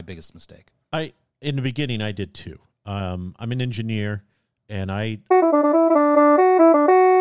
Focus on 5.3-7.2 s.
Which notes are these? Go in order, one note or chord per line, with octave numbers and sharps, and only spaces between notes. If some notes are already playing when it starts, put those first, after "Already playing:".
F#4
E4
D4
D4
E4
E4
D4
D4
F#4
E4
D4
F#4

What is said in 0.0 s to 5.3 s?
biggest mistake. I in the beginning I did too. Um, I'm an engineer, and I